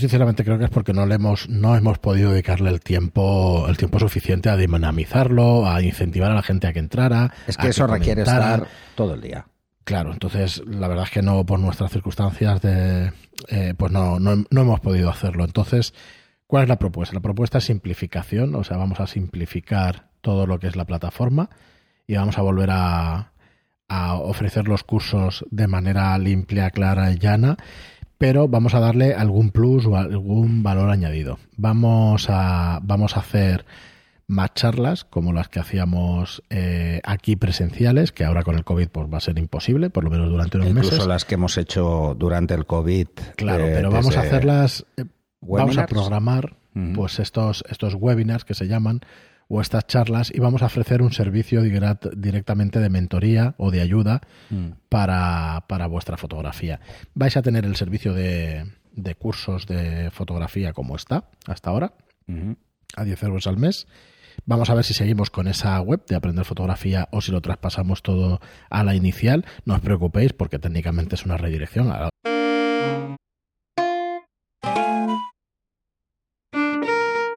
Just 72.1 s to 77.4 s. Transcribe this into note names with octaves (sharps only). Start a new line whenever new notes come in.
A#3 D4
C#3
F4
G3 C4 G#5
A3 F4
B5
D4
A#4